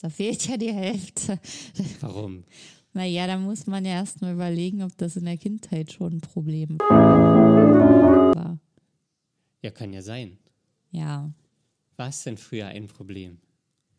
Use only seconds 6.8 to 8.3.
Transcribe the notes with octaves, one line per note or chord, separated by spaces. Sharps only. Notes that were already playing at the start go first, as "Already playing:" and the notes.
Already playing: G#4
A1
A1
A2
D4 A4
G#4
F#4
F#2 F4
F#2
F#4
G#4